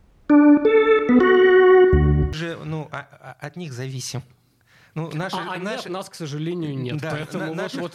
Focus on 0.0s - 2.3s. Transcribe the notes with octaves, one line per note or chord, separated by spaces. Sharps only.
D4
A4
B3
F#4
D2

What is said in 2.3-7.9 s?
же ну, а, а, от них зависим. Ну, наши, а, а наши... нет, нас, к сожалению, нет. Да, поэтому на, наши, вот,